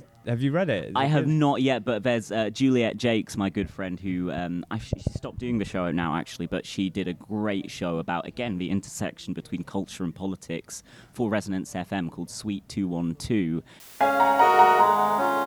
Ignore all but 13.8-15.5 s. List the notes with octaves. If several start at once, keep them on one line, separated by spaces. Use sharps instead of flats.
C#4 F5 G#5
F#5 A#5
F#4 A#4 D#5 F#5 A#5
F#5 A#5
G#3 F#5 A#5
C#4 F4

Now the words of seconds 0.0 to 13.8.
Have you read it? Is I it have good? not yet, but there's uh, Juliet Jacques, my good friend, who um, I she stopped doing the show now actually, but she did a great show about again the intersection between culture and politics for Resonance FM called Suite Two One Two,